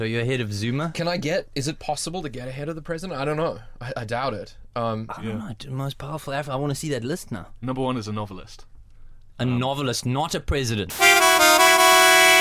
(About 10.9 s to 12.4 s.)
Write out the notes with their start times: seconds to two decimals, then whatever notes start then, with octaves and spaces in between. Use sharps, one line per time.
11.01 F4 G4
11.15 F4
11.20 E4 F#4
11.39 D#4 F4
11.58 E4 F#4
11.78 E4 F#4